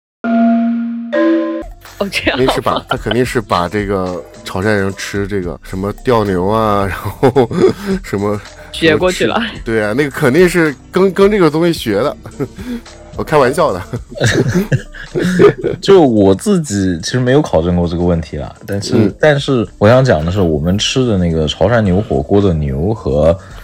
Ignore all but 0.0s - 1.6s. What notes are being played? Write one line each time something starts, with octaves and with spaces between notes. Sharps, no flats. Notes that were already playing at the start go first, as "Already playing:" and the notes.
A#3
E4 C5 D5